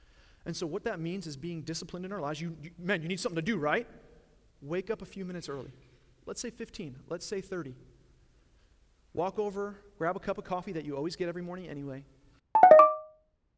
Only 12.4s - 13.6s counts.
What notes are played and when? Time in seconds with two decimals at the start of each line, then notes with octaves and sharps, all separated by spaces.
12.55 A5
12.63 F#5
12.71 D#5
12.79 D6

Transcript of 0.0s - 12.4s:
And so, what that means is being disciplined in our lives. You, you, man, you need something to do, right? Wake up a few minutes early. Let's say 15, let's say 30. Walk over, grab a cup of coffee that you always get every morning anyway,